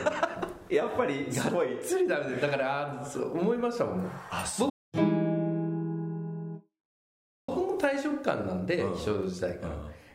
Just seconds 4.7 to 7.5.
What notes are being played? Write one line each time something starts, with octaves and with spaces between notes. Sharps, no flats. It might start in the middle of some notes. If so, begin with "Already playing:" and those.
E3 G3 G#3 D#4 E4